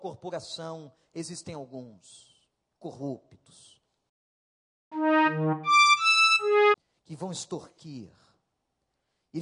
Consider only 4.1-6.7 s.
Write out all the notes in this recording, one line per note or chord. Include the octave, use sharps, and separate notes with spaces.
D#4
D#3
D6
E6
G#4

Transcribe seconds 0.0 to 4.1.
corporação, existem alguns corruptos